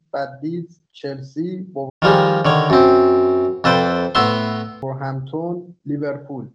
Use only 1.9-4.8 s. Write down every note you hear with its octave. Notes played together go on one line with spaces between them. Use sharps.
D#3 F3 G3 G#3
D3 D#3 C#5
F#2 C4
F2 A4 B4 C5 G5
A2 B3 E5 C6